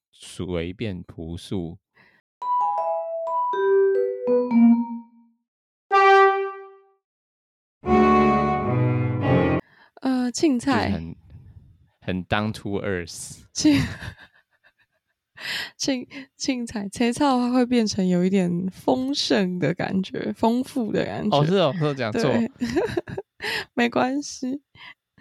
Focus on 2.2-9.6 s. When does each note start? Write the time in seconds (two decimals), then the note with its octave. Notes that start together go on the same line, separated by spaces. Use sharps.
2.42 B5
2.61 G#5
2.78 E5
3.27 B5
3.53 G4
3.95 B4
4.27 B3
4.51 A#3
5.92 G4
7.85 D2 G#3 F#4
8.60 G#2 B2
9.22 F2 C3 D#3 C#4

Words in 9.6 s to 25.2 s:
呃，青菜，很 很 down to earth。青青青菜，青菜的话会变成有一点丰盛的感觉，丰富的感觉。哦，是哦，我讲错，没关系。